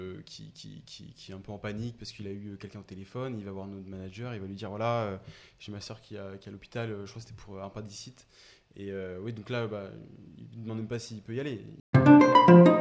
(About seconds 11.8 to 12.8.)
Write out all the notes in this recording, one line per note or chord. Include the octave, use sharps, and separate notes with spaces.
C3
D4
C5
B5
F3
D#4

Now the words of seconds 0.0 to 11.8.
qui, qui, est un peu en panique parce qu'il a eu quelqu'un au téléphone. Il va voir notre manager, il va lui dire voilà, j'ai ma soeur qui, est à l'hôpital, je crois que c'était pour un appendicite. Et oui, donc là, bah, il ne demande même pas s'il peut y aller.